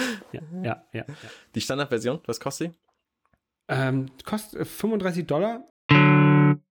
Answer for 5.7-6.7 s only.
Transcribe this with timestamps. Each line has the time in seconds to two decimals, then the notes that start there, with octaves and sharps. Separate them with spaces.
5.91 D3 F#3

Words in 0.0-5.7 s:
Ja, ja, ja, ja. Die Standardversion, was kostet sie? Ähm, kostet 35 Dollar.